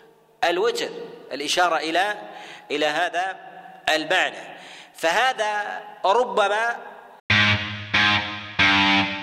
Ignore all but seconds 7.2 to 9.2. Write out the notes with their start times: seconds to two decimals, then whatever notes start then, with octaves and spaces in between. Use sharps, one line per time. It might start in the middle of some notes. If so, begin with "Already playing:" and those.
7.31 G#2
7.95 G#2
8.59 G2